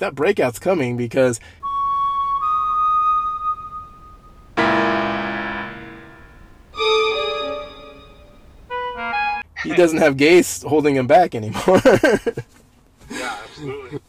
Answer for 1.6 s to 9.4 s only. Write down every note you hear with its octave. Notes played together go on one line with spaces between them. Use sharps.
C#6
D#6
C#2 A#2 E4 A#4 B6
A4 D6 D#6
G#4 D5 D#6
C#4
B4
A#3
G#5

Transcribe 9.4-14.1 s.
he doesn't have Gase holding him back anymore. yeah, absolutely.